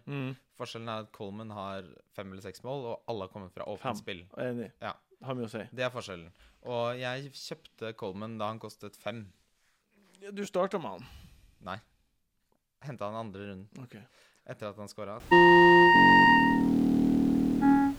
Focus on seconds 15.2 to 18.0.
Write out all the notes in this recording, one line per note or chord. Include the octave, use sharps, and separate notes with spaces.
F3 A#5
F#1
D#1
C#4